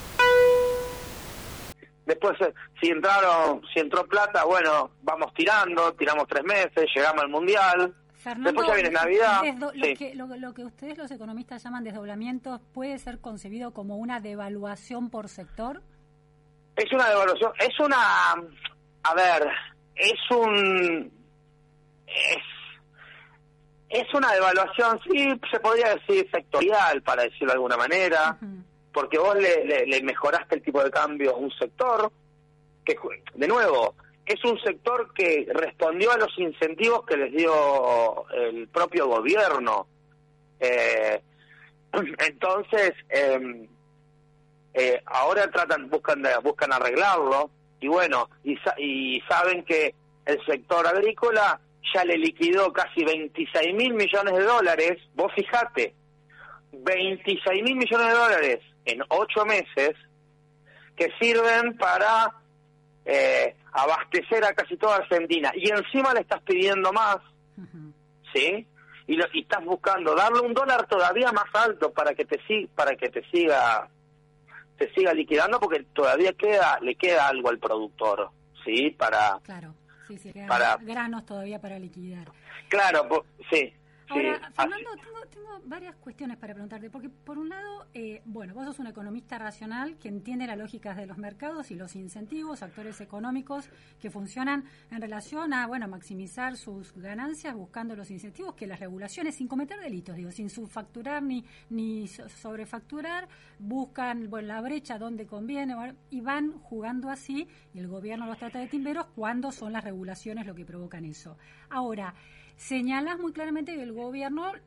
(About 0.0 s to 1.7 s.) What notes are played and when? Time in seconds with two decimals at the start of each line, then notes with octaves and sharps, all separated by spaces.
0.19 B4